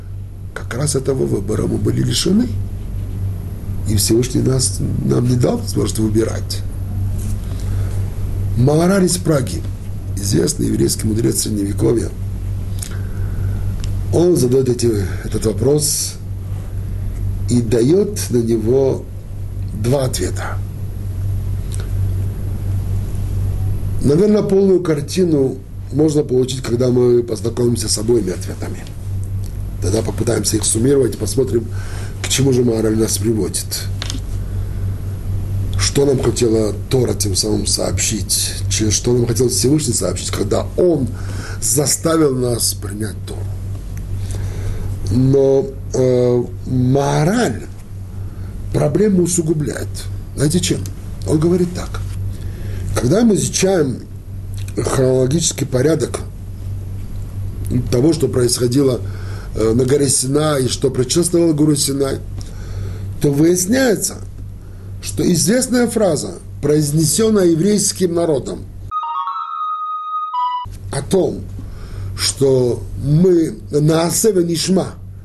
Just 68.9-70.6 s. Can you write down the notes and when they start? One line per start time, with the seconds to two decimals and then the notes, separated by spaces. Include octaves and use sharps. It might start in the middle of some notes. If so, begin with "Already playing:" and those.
68.91 D#6
69.03 A#5
69.15 C#6
69.27 E6
69.39 D#6
70.33 B5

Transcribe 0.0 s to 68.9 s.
как раз этого выбора мы были лишены. И Всевышний нас, нам не дал возможность выбирать. Маораль из Праги, известный еврейский мудрец Средневековья, он задает эти, этот вопрос и дает на него два ответа. Наверное, полную картину можно получить, когда мы познакомимся с обоими ответами. Тогда попытаемся их суммировать и посмотрим, к чему же мораль нас приводит. Что нам хотела Тора тем самым сообщить, что нам хотел Всевышний сообщить, когда Он заставил нас принять Тору. Но э, мораль проблему усугубляет. Знаете чем? Он говорит так. Когда мы изучаем хронологический порядок того, что происходило на горе Синай и что предшествовало гору Синай, то выясняется, что известная фраза, произнесенная еврейским народом